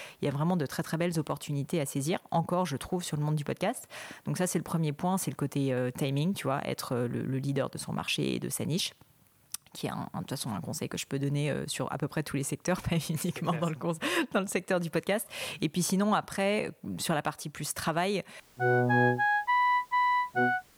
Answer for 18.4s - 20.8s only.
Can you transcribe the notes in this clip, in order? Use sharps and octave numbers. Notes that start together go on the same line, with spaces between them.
B2 F#5
G#5
G#5
B5
B5
B2 F#5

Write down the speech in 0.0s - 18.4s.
il y a vraiment de très très belles opportunités à saisir. Encore, je trouve, sur le monde du podcast. Donc ça, c'est le premier point, c'est le côté timing, tu vois, être le leader de son marché et de sa niche qui est un, de toute façon un conseil que je peux donner euh, sur à peu près tous les secteurs, pas uniquement dans le, dans le secteur du podcast. Et puis sinon, après, sur la partie plus travail,